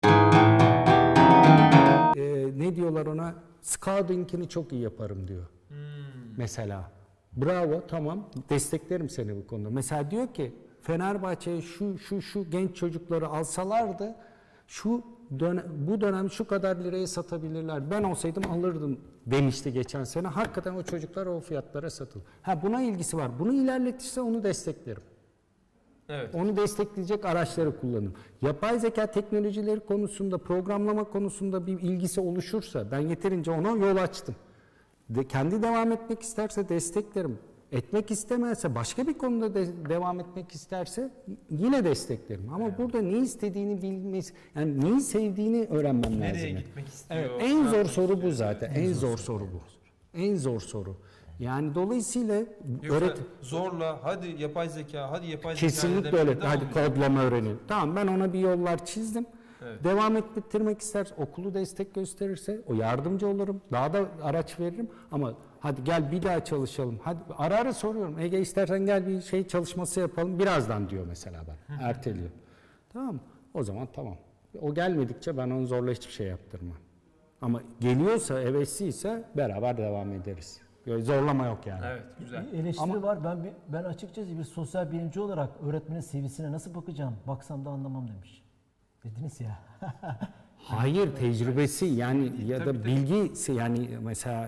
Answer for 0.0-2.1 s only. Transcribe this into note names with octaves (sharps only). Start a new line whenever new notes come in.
G#2 E3 G#4
A2 E3
E2 B2
E2 B2 G4
F2 C#3 E3 D#4
B3
F#2 D#3 A#3
A3
E2 C#3 E3 A#3
D#4